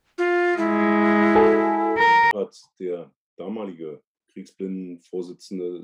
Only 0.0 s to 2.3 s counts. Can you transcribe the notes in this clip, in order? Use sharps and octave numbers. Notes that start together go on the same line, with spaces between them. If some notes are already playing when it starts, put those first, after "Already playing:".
F4
G#3 E4
F#4 A4 G#5
A#4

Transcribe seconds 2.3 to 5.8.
hat der damalige Kriegsblindenvorsitzende